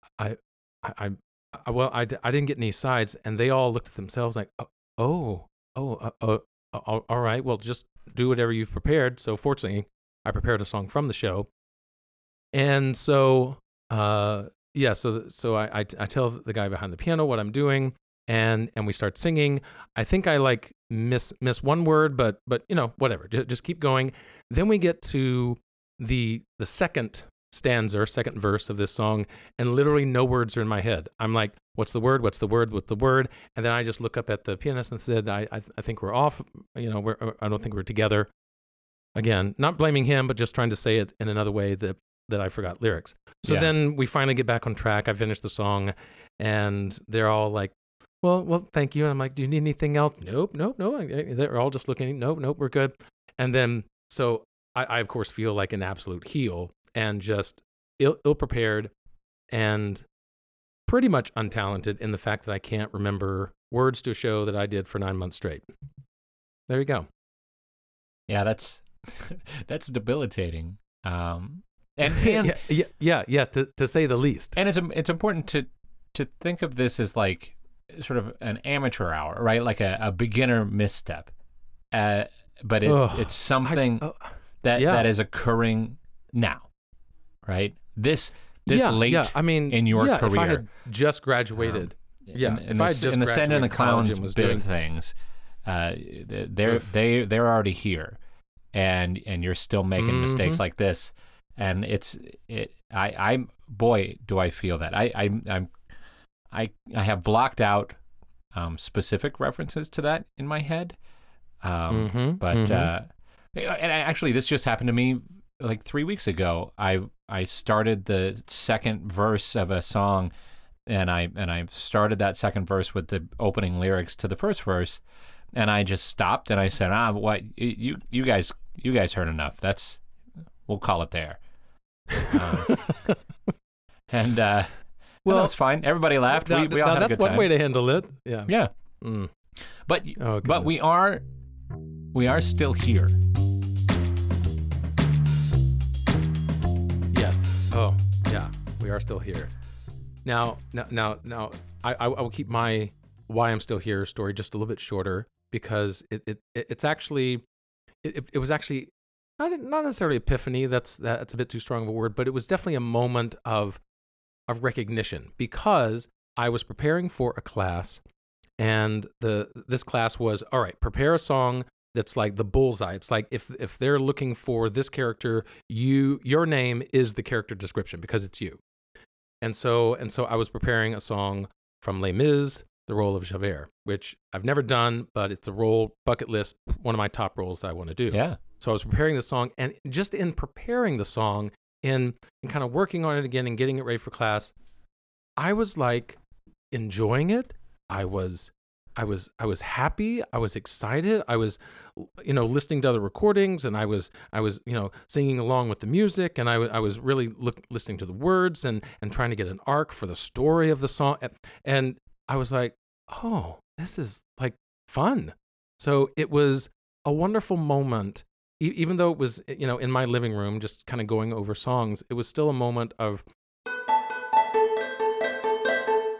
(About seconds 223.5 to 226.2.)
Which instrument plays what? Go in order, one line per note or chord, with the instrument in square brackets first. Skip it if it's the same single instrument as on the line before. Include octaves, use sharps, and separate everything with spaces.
[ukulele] B4
E5 A5
B4
E5 A5
A4
C5 E5
A4
C5 E5
A4
C5 E5
A4